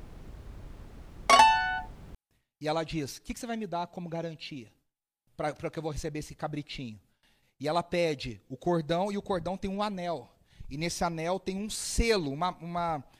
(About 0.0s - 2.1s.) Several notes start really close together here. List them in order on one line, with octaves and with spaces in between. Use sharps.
C#6 F5 F#5 A5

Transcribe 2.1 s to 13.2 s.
E ela diz: O que, que você vai me dar como garantia para que eu vou receber esse cabritinho? E ela pede o cordão, e o cordão tem um anel. E nesse anel tem um selo, uma, uma,